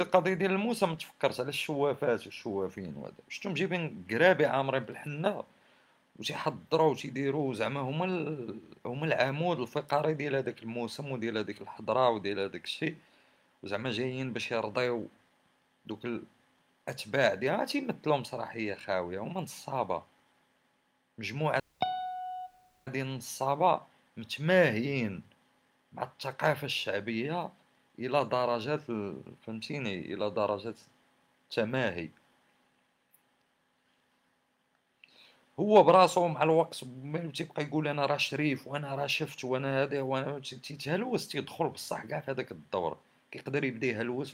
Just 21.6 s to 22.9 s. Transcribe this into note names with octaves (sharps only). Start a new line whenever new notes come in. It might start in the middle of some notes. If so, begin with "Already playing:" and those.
F#5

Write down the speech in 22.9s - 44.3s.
ديال النصابة متماهيين مع الثقافة الشعبية إلى درجات فهمتيني؟ إلى درجات التماهي. هو براسو مع الوقت تيبقى يقول أنا راه شريف وأنا راه شفت وأنا هذا وأنا تيتهلوس تيدخل بصح كاع في هذاك الدور. كيقدر يبدا يهلوس